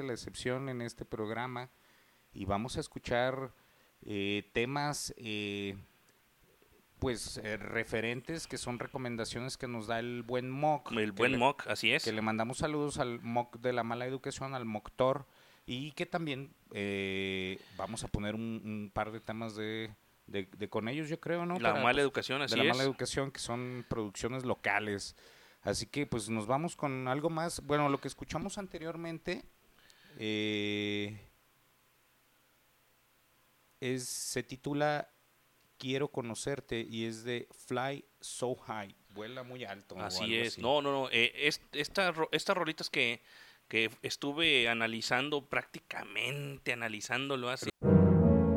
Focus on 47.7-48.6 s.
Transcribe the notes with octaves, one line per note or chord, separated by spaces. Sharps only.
F#2 C3 D#3 E3 F#3 G3
E2 E3 A3 A#3 C#4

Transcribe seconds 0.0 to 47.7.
la excepción en este programa. Y vamos a escuchar eh, temas eh, pues eh, referentes que son recomendaciones que nos da el buen Mock. El buen le- Mock, así es. Que le mandamos saludos al Mock de la mala educación, al Moctor, y que también eh, vamos a poner un, un par de temas de, de, de con ellos, yo creo, ¿no? La mala educación, de así la es. mala educación, que son producciones locales. Así que pues nos vamos con algo más. Bueno, lo que escuchamos anteriormente eh, es, se titula Quiero conocerte y es de Fly So High. Vuela muy alto. Así es. No, no, no. eh, es- esta estas rolitas que, que estuve analizando prácticamente, analizándolo hace...